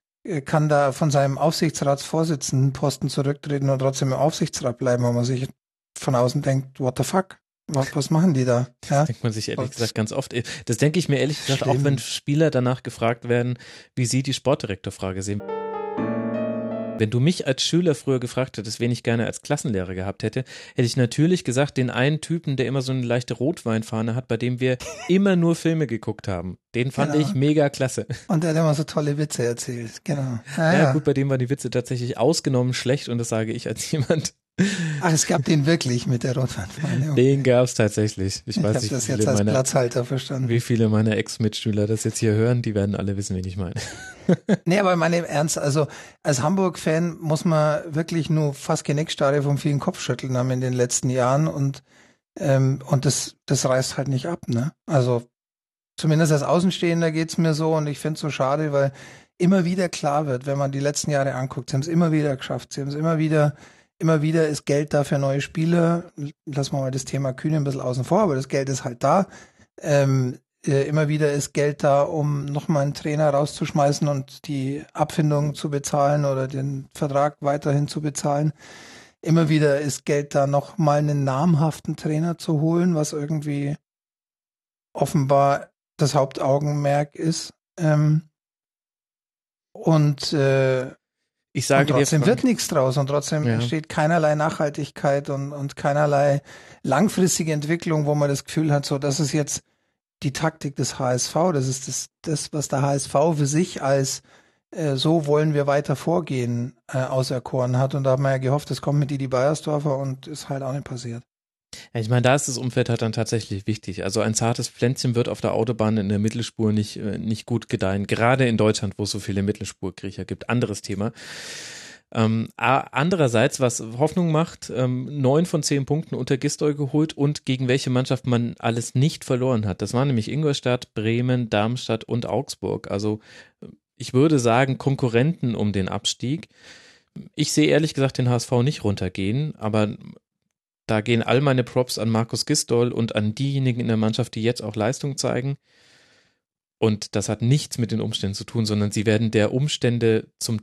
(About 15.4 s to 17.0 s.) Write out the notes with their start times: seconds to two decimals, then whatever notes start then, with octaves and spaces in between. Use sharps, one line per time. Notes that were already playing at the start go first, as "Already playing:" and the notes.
Already playing: D#3 G3 A#4
15.48 A4
15.73 G#4
15.97 A#2 F3 A3 C#4 E4 D5
16.34 D#5
16.71 E5